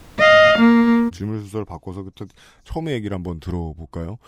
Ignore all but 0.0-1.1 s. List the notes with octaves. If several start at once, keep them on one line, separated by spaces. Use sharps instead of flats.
D#5 F5
A#3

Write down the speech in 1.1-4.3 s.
질문 순서를 바꿔서 그때 처음에 얘기를 한번 들어볼까요?